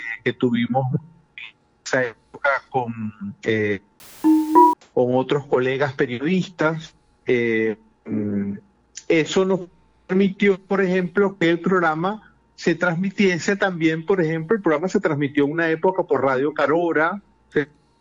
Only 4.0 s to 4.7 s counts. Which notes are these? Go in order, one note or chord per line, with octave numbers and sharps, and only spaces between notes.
D#4
F4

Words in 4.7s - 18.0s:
con otros colegas periodistas. Eh, mm, eso nos permitió, por ejemplo, que el programa se transmitiese también, por ejemplo, el programa se transmitió en una época por Radio Carora, se,